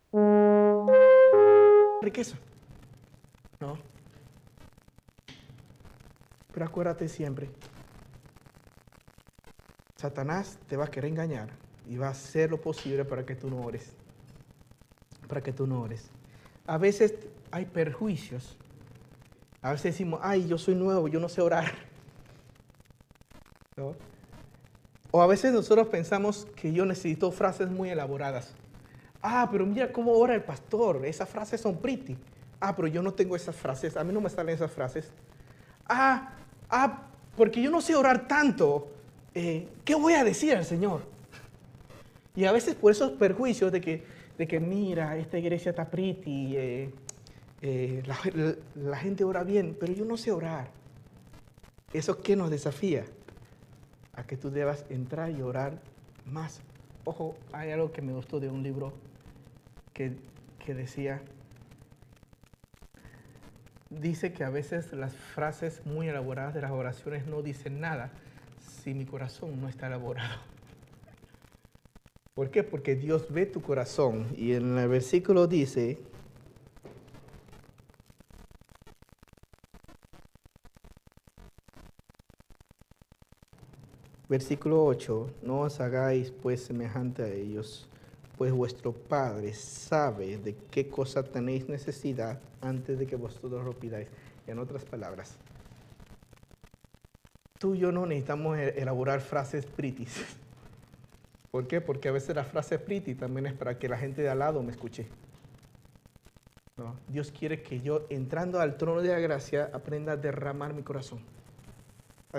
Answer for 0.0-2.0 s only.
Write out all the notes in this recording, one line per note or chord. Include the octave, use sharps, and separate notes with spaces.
G#3
C5
G#4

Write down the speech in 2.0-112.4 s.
riqueza, ¿no? Pero acuérdate siempre, Satanás te va a querer engañar y va a hacer lo posible para que tú no ores. Para que tú no ores. A veces hay perjuicios. A veces decimos, ay, yo soy nuevo, yo no sé orar. O a veces nosotros pensamos que yo necesito frases muy elaboradas. Ah, pero mira cómo ora el pastor. Esas frases son pretty. Ah, pero yo no tengo esas frases. A mí no me salen esas frases. Ah, ah, porque yo no sé orar tanto. Eh, ¿Qué voy a decir al Señor? Y a veces por esos perjuicios de que, de que mira, esta iglesia está pretty, eh, eh, la, gente ora bien, pero yo no sé orar. ¿Eso qué nos desafía? A que tú debas entrar y orar más. Ojo, hay algo que me gustó de un libro que, que decía, dice que a veces las frases muy elaboradas de las oraciones no dicen nada si mi corazón no está elaborado. ¿Por qué? Porque Dios ve tu corazón. Y en el versículo dice, Versículo 8, no os hagáis pues semejante a ellos, pues vuestro Padre sabe de qué cosa tenéis necesidad antes de que vosotros lo pidáis. En otras palabras, tú y yo no necesitamos e-, elaborar frases pritis. ¿Por qué? Porque a veces la frase pretty también es para que la gente de al lado me escuche. Dios quiere que yo, entrando al trono de la gracia, aprenda a derramar mi corazón. A